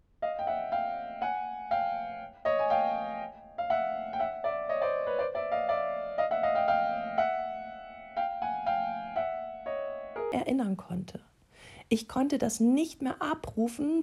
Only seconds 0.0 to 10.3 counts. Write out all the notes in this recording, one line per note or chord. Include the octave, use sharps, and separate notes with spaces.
D#5 F5
G5
E5 F#5
F5 G5
F#5 G#5
F5 G5
C#5 D#5
G#5
F5 G5
F5
E5 F#5
G5
E5 F#5
D5 E5
C#5 D#5
C5 D5
B4 C#5
C5 D5
D5 E5
D#5 F5
D5 E5
D#5 F5
E5 F#5
D#5 F5
F5 G5
F5 G5
E5 F#5
F5 G5
F#5 G#5
F5 G5
E5 F#5
C#5 D#5
G#4 A#4